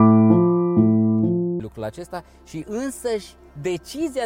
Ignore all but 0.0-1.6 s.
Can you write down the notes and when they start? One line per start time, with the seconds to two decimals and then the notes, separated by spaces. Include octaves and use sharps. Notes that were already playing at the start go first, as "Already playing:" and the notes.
Already playing: A2 B5 D6
0.30 F3
0.76 A2
1.23 F3